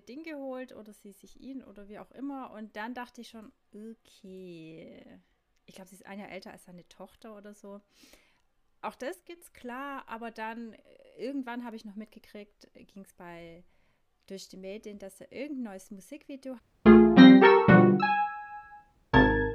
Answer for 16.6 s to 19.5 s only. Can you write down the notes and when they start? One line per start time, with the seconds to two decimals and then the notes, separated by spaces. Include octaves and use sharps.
16.85 A1 A3 F4 G#4
17.16 F3 G3 C4 G5 A#6 C7
17.41 G4 A4 A#4 C#6 E6
17.68 B2 D3 F3 G3 F#4
18.00 G#5 E6
19.13 G#1 C3 A#4 A5 G#6